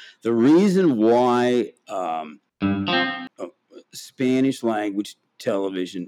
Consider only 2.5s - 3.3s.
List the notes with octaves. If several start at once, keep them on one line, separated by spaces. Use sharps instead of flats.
G2
F3 C4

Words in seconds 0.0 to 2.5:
The reason why um,